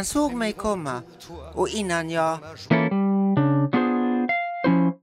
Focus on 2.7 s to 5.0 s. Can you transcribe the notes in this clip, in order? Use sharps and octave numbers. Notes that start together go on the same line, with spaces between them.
E3 A#3 C#4 E4 F4 A4
G3
C#3 D4
F#3 B3 D4 F4 G#4 C5
F5
F3 C#4 E4 C5